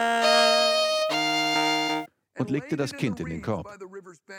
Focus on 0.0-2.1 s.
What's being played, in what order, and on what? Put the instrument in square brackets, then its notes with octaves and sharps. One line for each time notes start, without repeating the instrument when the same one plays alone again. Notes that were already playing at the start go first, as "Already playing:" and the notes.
Already playing: [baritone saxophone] A#3
[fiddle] D#5
[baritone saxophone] D#3 [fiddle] F5
[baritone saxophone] D#3
D#3